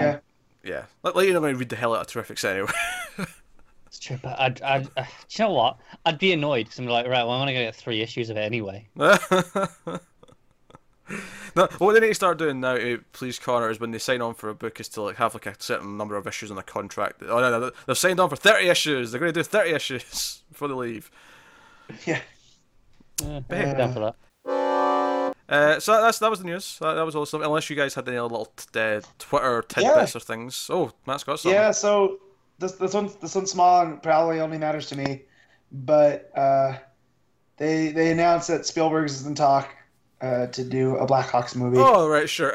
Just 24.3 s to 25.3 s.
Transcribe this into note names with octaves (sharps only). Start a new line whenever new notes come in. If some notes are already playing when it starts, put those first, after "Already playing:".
C#4 F#4 A4 B4 C5 D5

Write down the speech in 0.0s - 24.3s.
Yeah. Yeah. Like, like you're not going to read the hell out of Terrifics anyway. It's true, but I'd, I'd, uh, do you know what? I'd be annoyed because I'm like, right, well, I'm only gonna get three issues of it anyway. No, what they need to start doing now, uh, please, Connor, is when they sign on for a book, is to like have like a certain number of issues on a contract. Oh no, no, they've signed on for thirty issues. They're going to do thirty issues before they leave. Yeah. Yeah, I'd down for that.